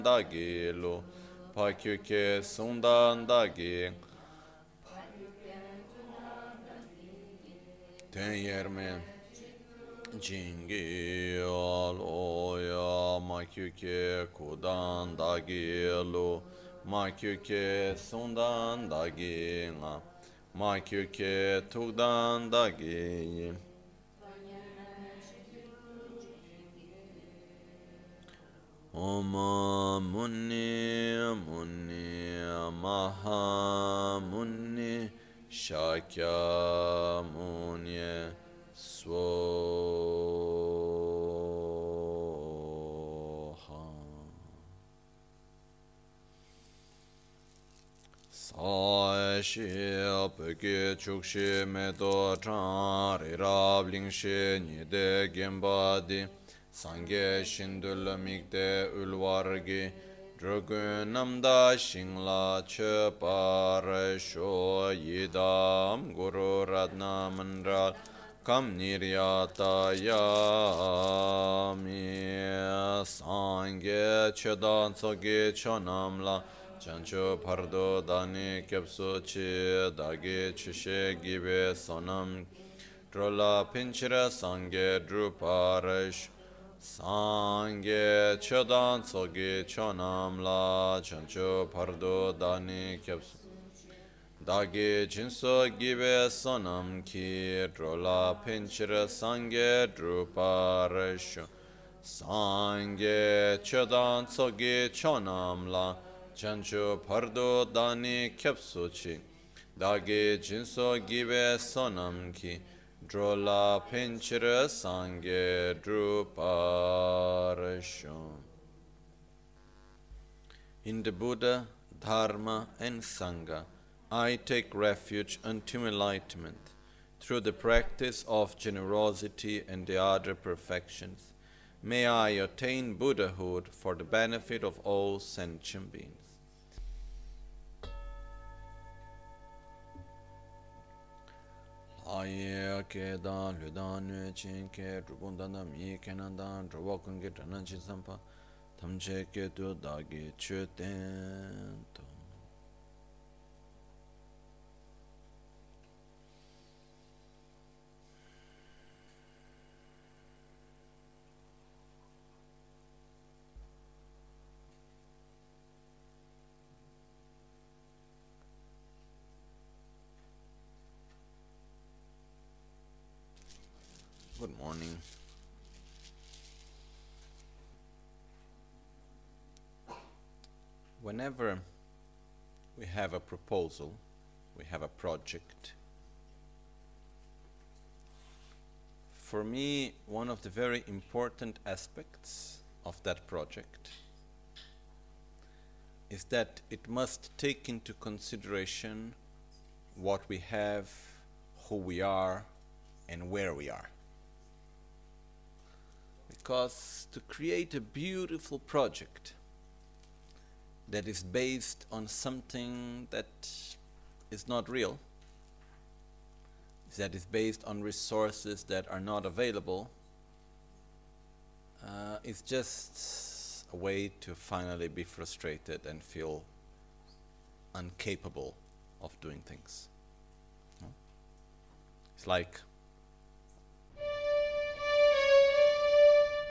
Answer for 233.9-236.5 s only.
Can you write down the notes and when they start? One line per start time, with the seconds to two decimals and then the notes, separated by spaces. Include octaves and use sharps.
234.01 D5
234.77 D5
235.15 C#5
235.52 D5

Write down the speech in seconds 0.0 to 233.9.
dagi lu. Pakyuke sundan dagi Ten yermen. Jingi aloya makyuke kudan dagi lo. Makyuke sundan dagi nga. Makyuke tukdan dagi Om Muni Muni Maha Muni Shakya Muni Swaha chukshi medo chan ri rab ling shi nide gemba di sangye shindul mikde ulwargi drugun namda shingla che par sho yidam guru radna mandral kam niryata yami sangye chedan tsoge chonamla chancho pardo dani kyapso chi dagi chishe gibe sonam. Drola pinchira sangye druparish sangye chedan tsoge chonamla chancho pardo dani dāgī jīnsō gīvē sōnam kī drōlā pēnchir sāngē drūpā rēshū sāngē chōdān tsōgī chōnam lā janchū pārdō dāni kyabsū chī. Dāgī jīnsō gīvē sōnam kī drōlā pēnchir sāngē drūpā rēshū In the Buddha, Dharma and Sangha, I take refuge unto enlightenment through the practice of generosity and the other perfections. May I attain Buddhahood for the benefit of all sentient beings. Aye ke dan lu dan nue chin ke drupun dan dam yi ke nan dan drwa kung ke tanan chin sampa tam che ke tu da ge chue ten to. Whenever we have a proposal, we have a project. For me, one of the very important aspects of that project is that it must take into consideration what we have, who we are, and where we are. Because to create a beautiful project that is based on something that is not real, that is based on resources that are not available, uh, is just a way to finally be frustrated and feel incapable of doing things. It's like